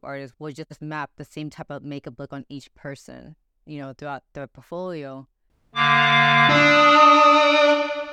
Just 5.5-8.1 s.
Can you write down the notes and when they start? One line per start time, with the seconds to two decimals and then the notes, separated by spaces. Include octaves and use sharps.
5.75 D3 A#3 D6
6.49 D4 D#6 E6